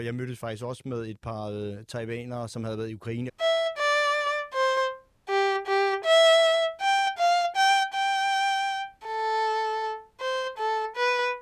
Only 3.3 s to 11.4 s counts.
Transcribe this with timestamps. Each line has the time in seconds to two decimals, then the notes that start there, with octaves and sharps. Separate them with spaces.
3.40 E5
3.78 D5
4.54 C5
5.29 G4
5.67 G4
6.05 E5
6.81 G5
7.18 F5
7.56 G5
7.94 G5
9.07 A4
10.20 C5
10.58 A4
10.96 B4